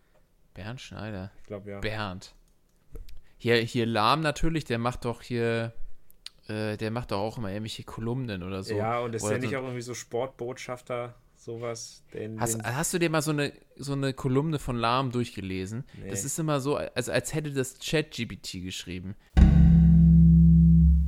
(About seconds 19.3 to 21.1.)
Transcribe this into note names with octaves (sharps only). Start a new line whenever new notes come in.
C#2 E3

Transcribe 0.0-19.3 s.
Bernd Schneider. Ich glaube ja. Bernd. Hier, hier Lahm natürlich, der macht doch hier, äh, der macht doch auch immer irgendwelche Kolumnen oder so. ja, und ist der nicht so- auch irgendwie so Sportbotschafter, sowas? Den, Hast, den, hast du dir mal so eine, so eine Kolumne von Lahm durchgelesen? Nee. Das ist immer so, als, als hätte das Chat-GPT geschrieben.